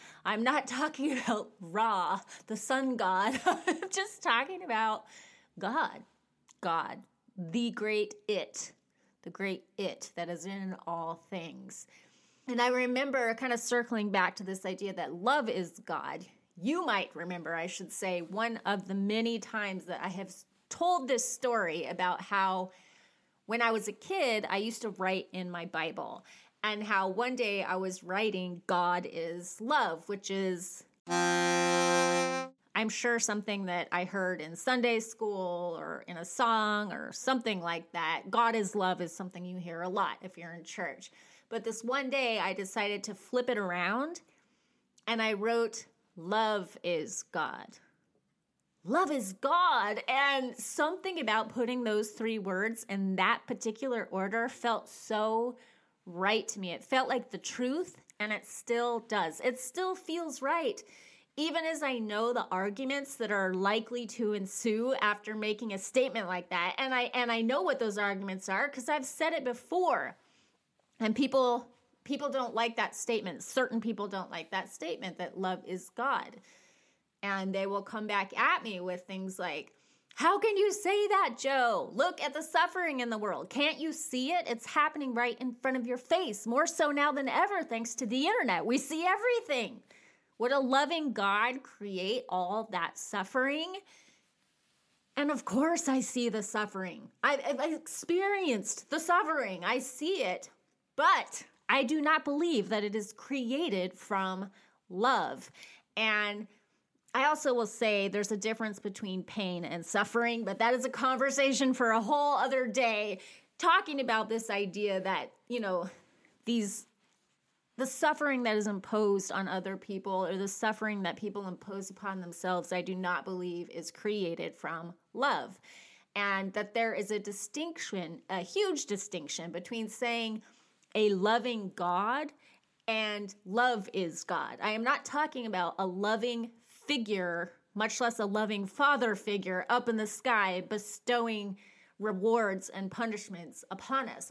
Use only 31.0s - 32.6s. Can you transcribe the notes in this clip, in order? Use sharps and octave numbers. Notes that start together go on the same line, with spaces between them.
F3 C4